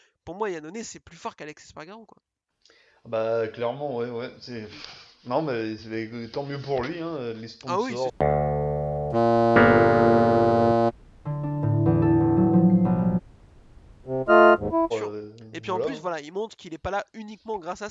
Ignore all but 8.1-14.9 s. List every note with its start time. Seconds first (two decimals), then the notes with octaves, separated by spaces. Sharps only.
8.21 D2
9.13 A#2
9.56 G1 A#3 B3
11.25 D3
11.43 D4
11.63 A2
11.86 E2
12.02 A4
12.20 E1
12.37 F#3
12.53 F3
12.70 C7
12.85 B1
12.98 G3
14.06 C3
14.28 A3 F4 D#5 F6
14.59 D#2 G#2
14.72 E4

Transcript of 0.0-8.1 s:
pour moi, Yannone, c'est plus fort qu'Alex Espargaro, quoi. Bah clairement, ouais, ouais, c'est. Non, mais tant mieux pour lui, hein, les Ah oui, c'est sponsors.